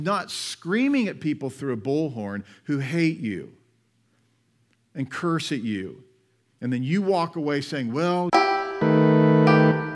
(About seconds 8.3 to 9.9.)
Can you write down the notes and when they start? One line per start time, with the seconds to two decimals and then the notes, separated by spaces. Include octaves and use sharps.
8.33 E4 G4
8.81 D#3 A3 B4
9.47 G4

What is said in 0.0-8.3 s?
not screaming at people through a bullhorn who hate you and curse at you. And then you walk away saying, Well,